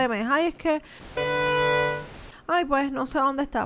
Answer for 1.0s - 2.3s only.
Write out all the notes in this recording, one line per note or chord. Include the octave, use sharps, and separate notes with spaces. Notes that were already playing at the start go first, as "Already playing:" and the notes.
D3 B4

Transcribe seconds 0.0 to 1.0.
de mes, ay, es que,